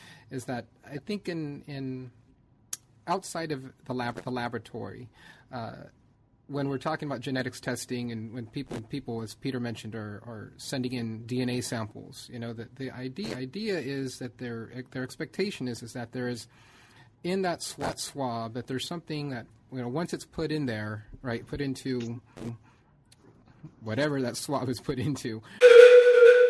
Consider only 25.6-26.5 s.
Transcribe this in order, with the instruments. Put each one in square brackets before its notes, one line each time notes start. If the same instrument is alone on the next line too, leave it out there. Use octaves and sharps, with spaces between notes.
[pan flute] B4
A#4
B4
B4
A#4
B4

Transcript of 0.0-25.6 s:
is that I think in in outside of the lab, the laboratory, uh, when we're talking about genetics testing and when people people as Peter mentioned are, are sending in DNA samples, you know, the, the idea idea is that their their expectation is is that there is in that swab that there's something that you know once it's put in there, right, put into whatever that swab is put into,